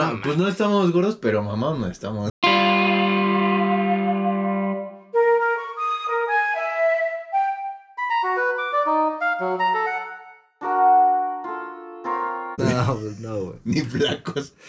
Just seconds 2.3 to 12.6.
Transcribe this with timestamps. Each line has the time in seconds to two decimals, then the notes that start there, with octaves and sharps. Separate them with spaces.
2.44 G3 F4
5.14 A#4
5.38 A#4
5.57 C#6
5.76 D#6
6.09 A#4
6.28 G#5
6.56 E5
7.33 G5
7.98 B5
8.10 A#5
8.23 F#4
8.37 B4
8.58 D6
8.73 D5
8.86 D#4
9.21 F5
9.40 F#3
9.59 A#5
9.74 A4
9.86 F#5
10.61 D4 F#4 A#4 F#5
11.44 F4 A4
12.04 C4 F4 A#4 C#5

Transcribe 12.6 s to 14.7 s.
güey. no, pues no, güey. Ni flacos.